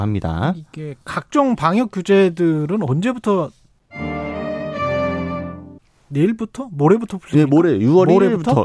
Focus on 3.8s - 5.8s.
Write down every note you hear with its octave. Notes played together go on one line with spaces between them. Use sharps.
D#2 D3 G3 D4 F5
D#5
F2 C3 G3 D4 D5